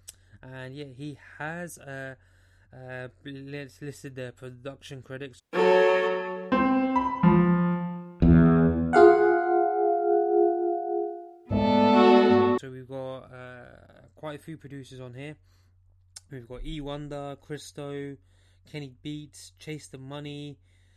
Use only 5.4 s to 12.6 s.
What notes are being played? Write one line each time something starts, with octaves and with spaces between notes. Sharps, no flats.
F#3 A4
C4
B5
F3
E2
F4 G#4 F5 F#5
G#2 G#3 A3 B3 A4 D5
F#4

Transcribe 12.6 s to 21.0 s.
So we've got uh, quite a few producers on here. We've got E Wonder, Christo, Kenny Beats, Chase the Money,